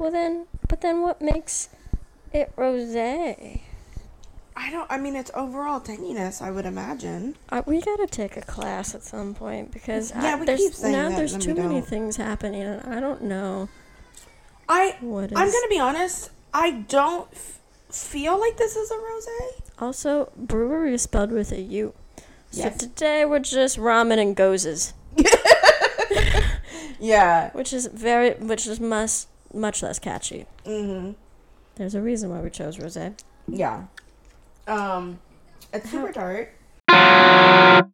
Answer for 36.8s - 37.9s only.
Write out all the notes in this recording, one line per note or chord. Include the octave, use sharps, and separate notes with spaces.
F#3 F4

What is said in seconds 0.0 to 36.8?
Well then, but then what makes it rosé? I don't. I mean, it's overall tanginess. I would imagine. Uh, we gotta take a class at some point because Yeah, I, we there's keep saying now that, there's too many don't. things happening and I don't know I. what is. I'm gonna be honest. I don't f- feel like this is a rosé. Also, brewery is spelled with a U. So Yes. today we're just ramen and gozes, Yeah. which is very, which is much much less catchy. Mm-hmm. There's a reason why we chose rosé. Yeah. Um, it's super tart.